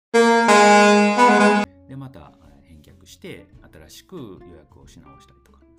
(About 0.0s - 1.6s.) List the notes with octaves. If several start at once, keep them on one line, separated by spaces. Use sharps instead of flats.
A#3
G#3
B3
G#3
G#3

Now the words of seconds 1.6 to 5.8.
でまた返却して新しく予約をし直したりとか